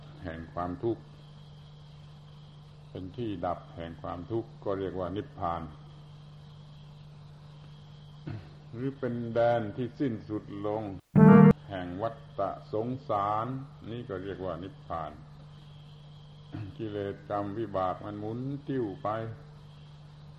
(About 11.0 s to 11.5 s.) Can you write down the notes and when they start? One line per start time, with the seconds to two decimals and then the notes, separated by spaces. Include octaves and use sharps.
11.16 D#3 G3 A3
11.28 A#3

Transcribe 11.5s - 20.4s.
แห่งวัฏฏะสงสารนี่ก็เรียกว่านิพพานกิเลสกรรมวิบากมันหมุนติ้วไป